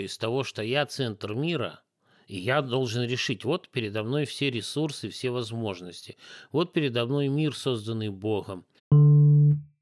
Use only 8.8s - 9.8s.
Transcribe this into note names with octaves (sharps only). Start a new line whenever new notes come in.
D3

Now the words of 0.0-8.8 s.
Из того, что я центр мира, и я должен решить, вот передо мной все ресурсы, все возможности. Вот передо мной мир, созданный Богом.